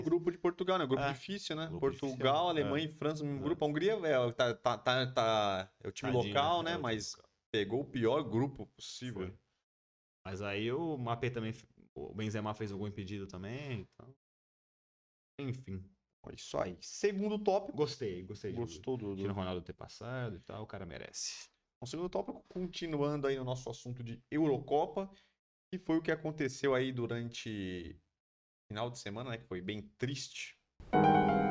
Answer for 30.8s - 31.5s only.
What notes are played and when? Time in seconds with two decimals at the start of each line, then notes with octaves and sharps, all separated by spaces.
30.93 G2 D#3 G#3 F#5
31.04 G5
31.14 F#5
31.28 F5